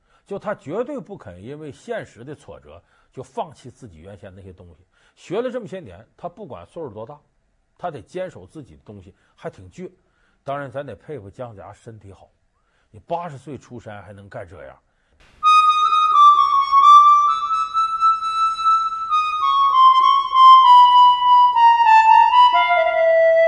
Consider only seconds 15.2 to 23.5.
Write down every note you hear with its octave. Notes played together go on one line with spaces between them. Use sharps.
D#6
D#6
E6
D#6
D6
C#6
C#6
C#6
D6
D6
E6
E6
E6
E6
E6
D#6
C#6
C6
C6
C#6
C6
B5
B5
B5
A#5
A#5
A5
A#5
B5
F5
E5
F5
E5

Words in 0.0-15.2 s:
就他绝对不肯因为现实的挫折就放弃自己原先那些东西。学了这么些年，他不管岁数多大，他得坚守自己的东西，还挺倔。当然，咱得佩服姜子牙身体好，你八十岁出山还能干这样。